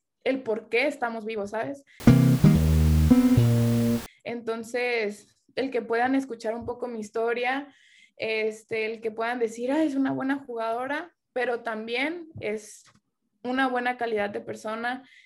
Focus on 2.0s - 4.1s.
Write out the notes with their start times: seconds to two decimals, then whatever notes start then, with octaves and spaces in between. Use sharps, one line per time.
2.07 C3 E3 A#3
2.43 D#3 G3 G#3 A#3
2.55 D#2
3.11 B3 C4
3.37 A#2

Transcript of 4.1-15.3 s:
Entonces, el que puedan escuchar un poco mi historia, este, el que puedan decir, ah, es una buena jugadora, pero también es una buena calidad de persona,